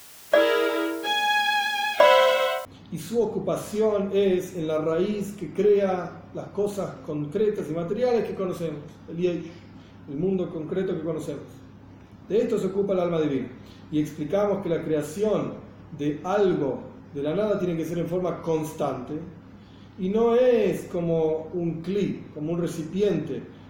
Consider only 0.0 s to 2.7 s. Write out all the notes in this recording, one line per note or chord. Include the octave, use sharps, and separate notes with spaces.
E4 G#4 A#4 D5
G#5
C5 D5 E5 F#5 B5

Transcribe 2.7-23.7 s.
y su ocupación es en la raíz que crea las cosas concretas y materiales que conocemos, el el mundo concreto que conocemos. De esto se ocupa el alma divina. Y explicamos que la creación de algo de la nada tiene que ser en forma constante y no es como un clip, como un recipiente